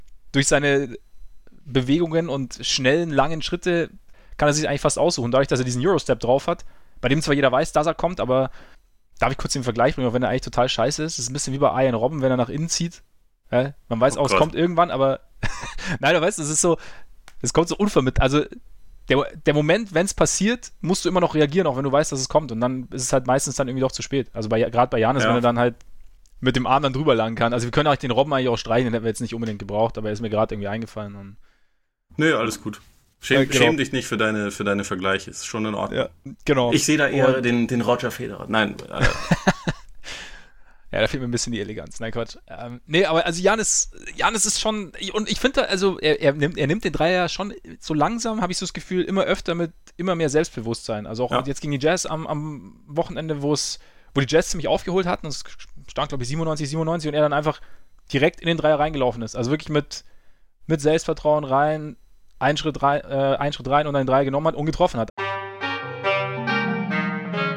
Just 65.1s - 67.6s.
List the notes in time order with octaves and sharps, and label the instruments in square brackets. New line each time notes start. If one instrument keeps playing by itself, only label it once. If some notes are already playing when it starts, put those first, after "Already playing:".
[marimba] G#2 [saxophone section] G3
[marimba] G#2 [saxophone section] C#4 G4 A#4
[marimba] C3
[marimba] C3 [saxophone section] G3
[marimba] A#3
[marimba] G#3 [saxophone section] C#4 G4 A#4
[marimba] F3
G3
[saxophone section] D#3 [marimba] F3
[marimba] F3
[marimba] D#3 [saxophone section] G#3 C#4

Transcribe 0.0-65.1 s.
durch seine Bewegungen und schnellen, langen Schritte kann er sich eigentlich fast aussuchen. Dadurch, dass er diesen Eurostep drauf hat, bei dem zwar jeder weiß, dass er kommt, aber darf ich kurz den Vergleich bringen, auch wenn er eigentlich total scheiße ist. Das ist ein bisschen wie bei Ian Robben, wenn er nach innen zieht. Ja, man weiß oh, auch, es kommt irgendwann, aber nein, du weißt, es ist so, es kommt so unvermittelt. Also der, der Moment, wenn es passiert, musst du immer noch reagieren, auch wenn du weißt, dass es kommt. Und dann ist es halt meistens dann irgendwie doch zu spät. Also gerade bei Janis, ja. wenn er dann halt mit dem Arm dann drüber langen kann. Also wir können auch den Robben eigentlich auch streichen, den hätten wir jetzt nicht unbedingt gebraucht, aber er ist mir gerade irgendwie eingefallen. Und nee, alles gut. Schäm, ja, genau. schäm, dich nicht für deine, für deine Vergleiche, ist schon in Ordnung. Ja, genau. Ich sehe da eher den, den Roger Federer. Nein. Äh. Ja, da fehlt mir ein bisschen die Eleganz. Nein, Quatsch. Ähm, nee, aber also Janis, Janis ist schon, und ich finde, also er, er, nimmt, er nimmt den Dreier schon so langsam, habe ich so das Gefühl, immer öfter mit immer mehr Selbstbewusstsein. Also auch ja. jetzt gegen die Jazz am, am Wochenende, wo es, wo die Jazz ziemlich aufgeholt hatten, es stand, glaube ich, 97, 97 und er dann einfach direkt in den Dreier reingelaufen ist. Also wirklich mit, mit Selbstvertrauen rein, einen Schritt rein, äh, einen Schritt rein und einen Dreier genommen hat und getroffen hat.